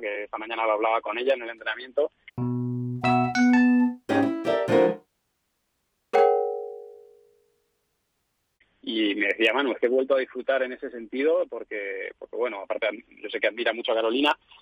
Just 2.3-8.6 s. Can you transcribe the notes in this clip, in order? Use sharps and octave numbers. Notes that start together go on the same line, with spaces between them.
B2
B2 E5 F#5 E6
B3 F#5
A5
G#2 C#4 D#4 G4 G#4
E4
G4 A4 A#4 D5 E5
D3 F3 G#3 E4 F#4 A#4
G#4 A#4 C#5 F#5 G5